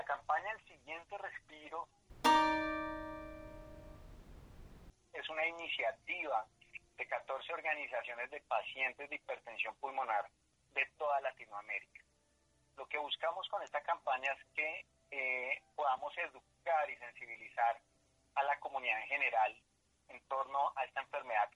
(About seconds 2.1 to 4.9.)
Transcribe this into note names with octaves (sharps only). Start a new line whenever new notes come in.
D#4 D5 A#5 D6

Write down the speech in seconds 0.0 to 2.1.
campaña El siguiente respiro